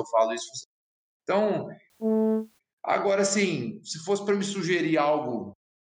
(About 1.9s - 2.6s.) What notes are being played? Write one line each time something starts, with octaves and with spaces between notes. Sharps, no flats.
A3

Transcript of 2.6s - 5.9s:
agora sim, se fosse para me sugerir algo